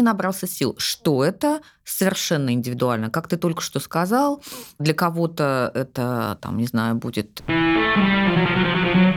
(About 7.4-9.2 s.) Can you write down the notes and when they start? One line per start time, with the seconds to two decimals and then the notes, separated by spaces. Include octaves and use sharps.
7.49 E3
7.76 A3
7.96 G#3
8.01 G3
8.26 F3
8.36 F#3
8.46 F3
8.56 F#3
8.65 F3
8.75 F#3
8.85 F3
8.95 F#3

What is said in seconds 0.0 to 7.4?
набрался сил. Что это? Совершенно индивидуально. Как ты только что сказал, для кого-то это, там, не знаю, будет